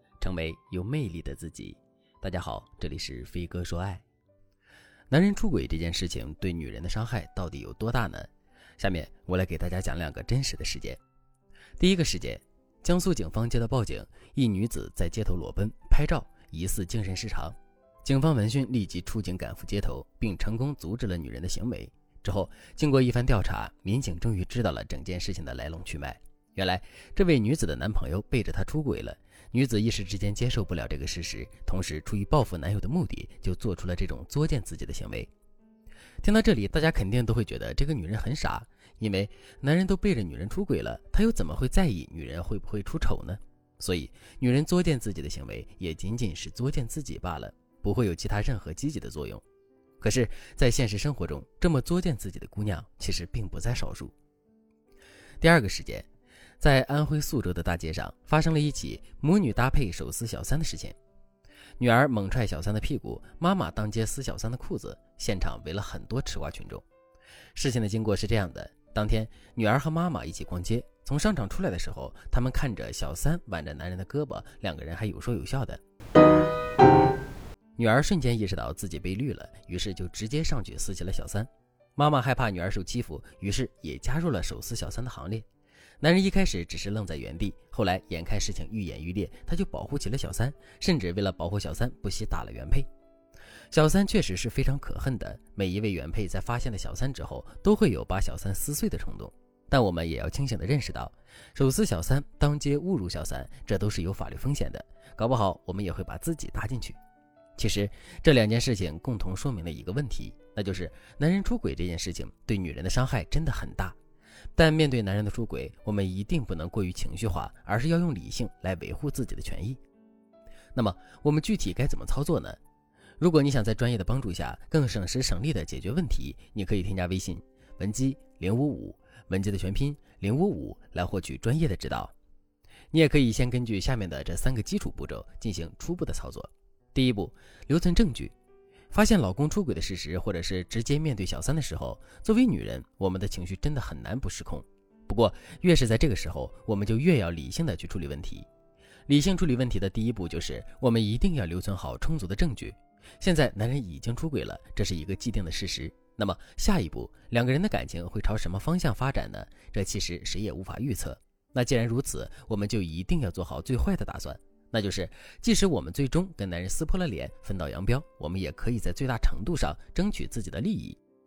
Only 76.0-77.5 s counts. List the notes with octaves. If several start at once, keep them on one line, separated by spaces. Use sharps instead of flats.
D#2 D#3 F#3 B4 D#5
F#1 E2 C3 D#3 G4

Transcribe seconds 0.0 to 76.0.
成为有魅力的自己。大家好，这里是飞哥说爱。男人出轨这件事情对女人的伤害到底有多大呢？下面我来给大家讲两个真实的事件。第一个事件，江苏警方接到报警，一女子在街头裸奔拍照，疑似精神失常。警方闻讯立即出警赶赴街头，并成功阻止了女人的行为。之后，经过一番调查，民警终于知道了整件事情的来龙去脉。原来，这位女子的男朋友背着她出轨了。女子一时之间接受不了这个事实，同时出于报复男友的目的，就做出了这种作践自己的行为。听到这里，大家肯定都会觉得这个女人很傻，因为男人都背着女人出轨了，他又怎么会在意女人会不会出丑呢？所以，女人作践自己的行为也仅仅是作践自己罢了，不会有其他任何积极的作用。可是，在现实生活中，这么作践自己的姑娘其实并不在少数。第二个事件，在安徽宿州的大街上发生了一起母女搭配手撕小三的事情。女儿猛踹小三的屁股，妈妈当街撕小三的裤子，现场围了很多吃瓜群众。事情的经过是这样的：当天，女儿和妈妈一起逛街，从商场出来的时候，他们看着小三挽着男人的胳膊，两个人还有说有笑的。